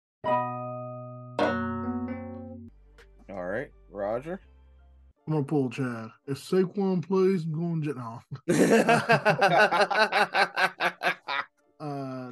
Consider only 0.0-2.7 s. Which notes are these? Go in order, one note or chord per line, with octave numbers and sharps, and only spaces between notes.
B2 D#5 F#5 B5 D#6
F#2 D#3 F#3 A#3 F#6
B3
C4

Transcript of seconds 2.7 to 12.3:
All right, Roger. I'm gonna pull Chad. If Saquon plays, I'm going Jet. No. Uh,